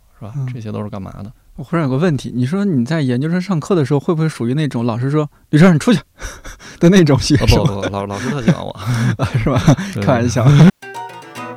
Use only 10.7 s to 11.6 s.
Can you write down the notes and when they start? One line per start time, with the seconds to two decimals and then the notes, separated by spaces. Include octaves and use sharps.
10.82 G4
10.94 A#4 F#5
11.09 F3 A#4
11.22 D3 E3 D4
11.35 A#2 E3 B3 D#5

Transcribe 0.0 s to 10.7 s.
是吧嗯？这些都是干嘛的？我忽然有个问题，你说你在研究生上课的时候，会不会属于那种老师说“吕生，你出去”的那种学啊生不，不不，老老师特喜欢我，是吧？开玩笑，